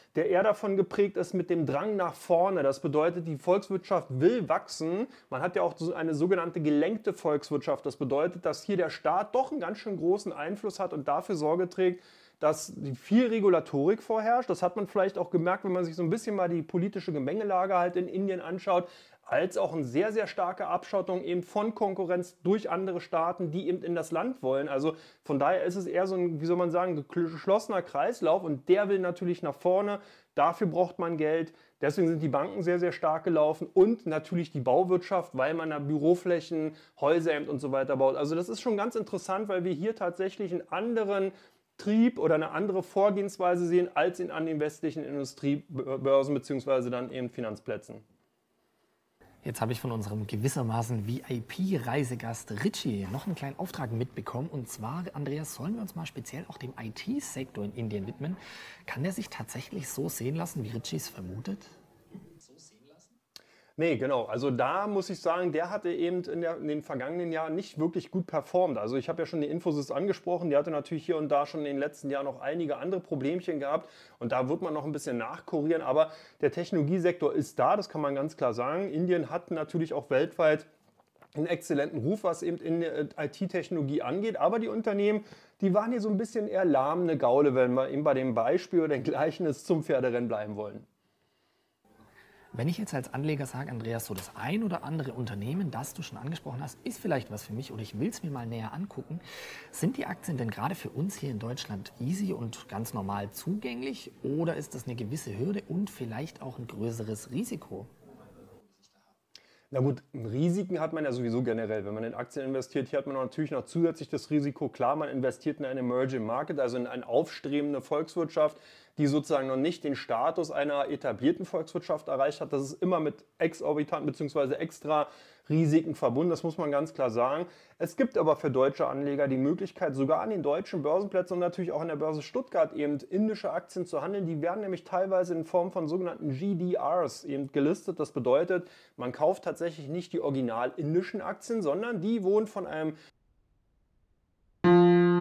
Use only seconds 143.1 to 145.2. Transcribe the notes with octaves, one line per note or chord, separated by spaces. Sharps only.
F3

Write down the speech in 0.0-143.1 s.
der eher davon geprägt ist mit dem Drang nach vorne. Das bedeutet, die Volkswirtschaft will wachsen. Man hat ja auch eine sogenannte gelenkte Volkswirtschaft. Das bedeutet, dass hier der Staat doch einen ganz schön großen Einfluss hat und dafür Sorge trägt, dass viel Regulatorik vorherrscht. Das hat man vielleicht auch gemerkt, wenn man sich so ein bisschen mal die politische Gemengelage halt in Indien anschaut als auch eine sehr, sehr starke Abschottung eben von Konkurrenz durch andere Staaten, die eben in das Land wollen. Also von daher ist es eher so ein, wie soll man sagen, geschlossener Kreislauf und der will natürlich nach vorne. Dafür braucht man Geld. Deswegen sind die Banken sehr, sehr stark gelaufen und natürlich die Bauwirtschaft, weil man da Büroflächen, Häuser und so weiter baut. Also das ist schon ganz interessant, weil wir hier tatsächlich einen anderen Trieb oder eine andere Vorgehensweise sehen als in an den westlichen Industriebörsen beziehungsweise dann eben Finanzplätzen. Jetzt habe ich von unserem gewissermaßen VIP-Reisegast Richie noch einen kleinen Auftrag mitbekommen. Und zwar, Andreas, sollen wir uns mal speziell auch dem IT-Sektor in Indien widmen? Kann der sich tatsächlich so sehen lassen, wie Richie es vermutet? Nee, genau. Also da muss ich sagen, der hatte eben in, der, in den vergangenen Jahren nicht wirklich gut performt. Also ich habe ja schon die Infosys angesprochen, die hatte natürlich hier und da schon in den letzten Jahren noch einige andere Problemchen gehabt und da wird man noch ein bisschen nachkurieren. Aber der Technologiesektor ist da, das kann man ganz klar sagen. Indien hat natürlich auch weltweit einen exzellenten Ruf, was eben in IT-Technologie angeht. Aber die Unternehmen, die waren hier so ein bisschen eher lahmende Gaule, wenn wir eben bei dem Beispiel oder den Gleichnis zum Pferderennen bleiben wollen. Wenn ich jetzt als Anleger sage, Andreas, so das ein oder andere Unternehmen, das du schon angesprochen hast, ist vielleicht was für mich oder ich will es mir mal näher angucken, sind die Aktien denn gerade für uns hier in Deutschland easy und ganz normal zugänglich oder ist das eine gewisse Hürde und vielleicht auch ein größeres Risiko? Na gut, Risiken hat man ja sowieso generell. Wenn man in Aktien investiert, hier hat man natürlich noch zusätzlich das Risiko. Klar, man investiert in eine Emerging Market, also in eine aufstrebende Volkswirtschaft, die sozusagen noch nicht den Status einer etablierten Volkswirtschaft erreicht hat. Das ist immer mit exorbitanten bzw. extra Risiken verbunden, das muss man ganz klar sagen. Es gibt aber für deutsche Anleger die Möglichkeit, sogar an den deutschen Börsenplätzen und natürlich auch an der Börse Stuttgart eben indische Aktien zu handeln. Die werden nämlich teilweise in Form von sogenannten GDRs eben gelistet. Das bedeutet, man kauft tatsächlich nicht die original indischen Aktien, sondern die wurden von einem